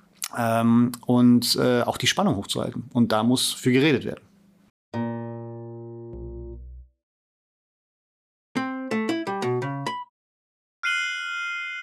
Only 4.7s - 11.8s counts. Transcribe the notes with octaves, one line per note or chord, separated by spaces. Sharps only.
A#2
B1
C4
A3
E4
G3
B2
C#3
B5
F6 F#6 C7 D#7 F#7 G7